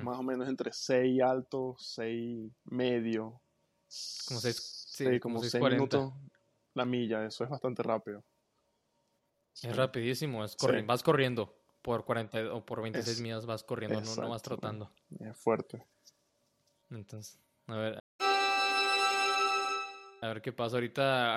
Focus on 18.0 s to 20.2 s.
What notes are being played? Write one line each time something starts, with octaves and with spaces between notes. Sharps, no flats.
G4 E6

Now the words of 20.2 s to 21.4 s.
a ver qué pasa. Ahorita